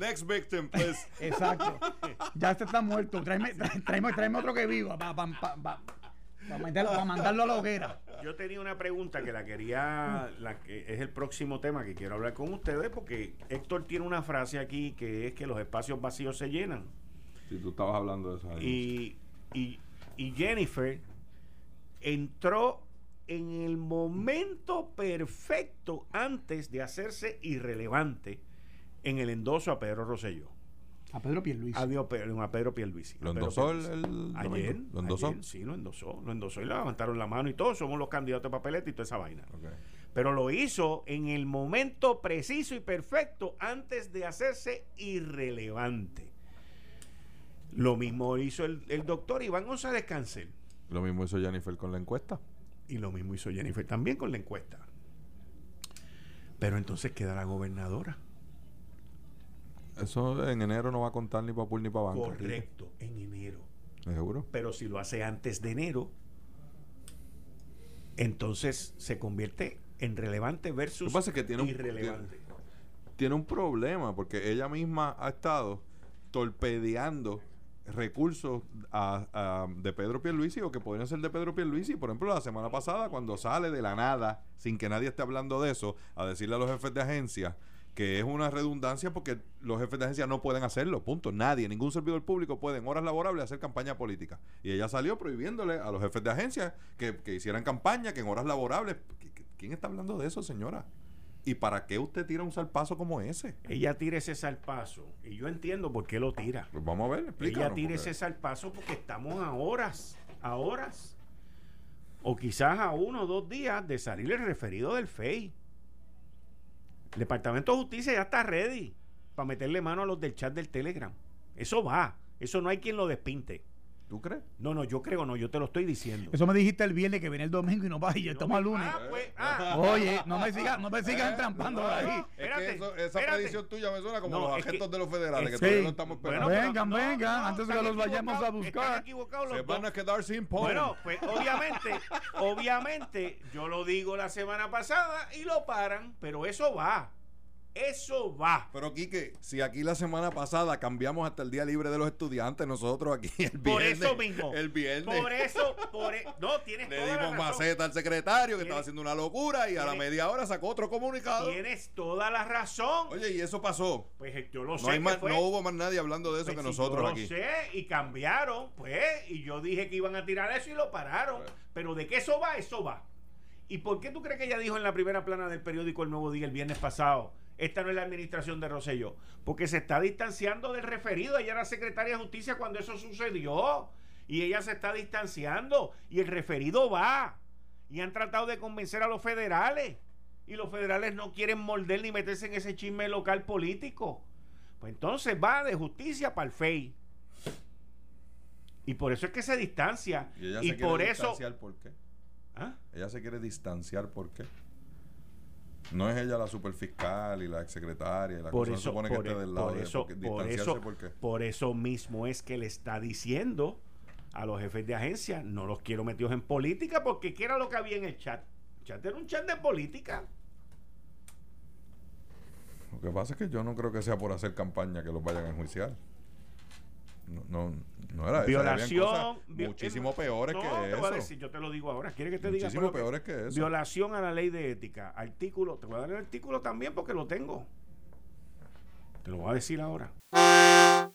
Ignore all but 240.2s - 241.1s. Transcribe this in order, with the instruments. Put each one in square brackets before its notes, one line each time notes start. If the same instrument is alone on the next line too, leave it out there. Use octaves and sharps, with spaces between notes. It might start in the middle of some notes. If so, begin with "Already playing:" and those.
[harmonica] F3 G4